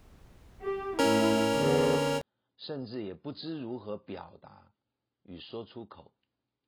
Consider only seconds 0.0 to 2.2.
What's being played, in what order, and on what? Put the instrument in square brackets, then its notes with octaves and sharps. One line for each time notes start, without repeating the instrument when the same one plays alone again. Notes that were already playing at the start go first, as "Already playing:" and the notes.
[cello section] G4
[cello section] A2 E4 [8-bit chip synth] C#4 A#4
[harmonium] E2 [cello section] D3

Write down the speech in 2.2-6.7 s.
甚至也不知如何表达与说出口。